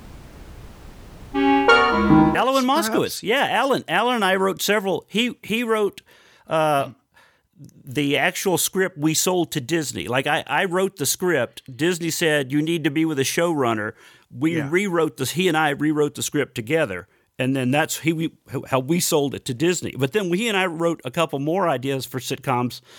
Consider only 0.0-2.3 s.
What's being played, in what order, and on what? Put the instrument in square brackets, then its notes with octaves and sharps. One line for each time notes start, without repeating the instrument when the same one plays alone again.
[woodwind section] C#4 G4
[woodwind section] B3 D5 [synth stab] A#4 C#6 F6
[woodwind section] C#2 G#3 E4
[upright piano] D#3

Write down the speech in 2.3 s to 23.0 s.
Alan perhaps? Moskowitz. Yeah, Alan. Alan and I wrote several. He he wrote uh, the actual script we sold to Disney. Like I, I wrote the script. Disney said you need to be with a showrunner. We Yeah. rewrote this. He and I rewrote the script together, and then that's he we, how we sold it to Disney. But then he and I wrote a couple more ideas for sitcoms